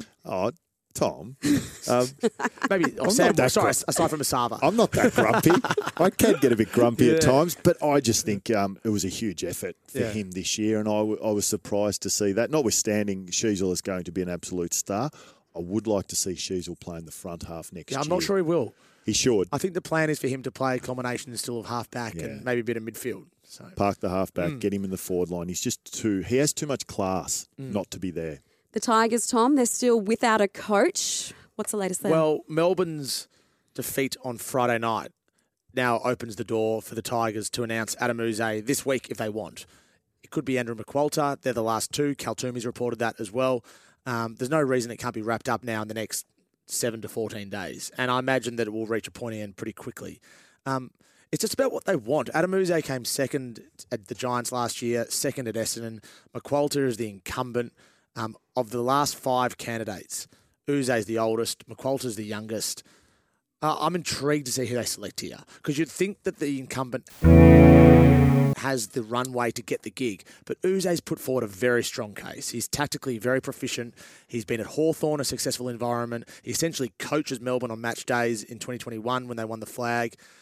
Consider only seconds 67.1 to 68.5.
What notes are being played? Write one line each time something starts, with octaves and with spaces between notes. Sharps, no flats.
E2 C#3 E3 A3 B3